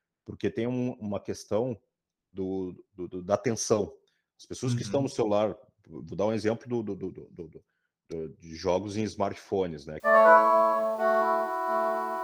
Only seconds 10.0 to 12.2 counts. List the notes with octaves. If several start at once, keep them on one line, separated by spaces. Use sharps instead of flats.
A3 D5
C#5
E4 B4
C#5
A3
A3
A3 F#4
E4
E4
A3
E4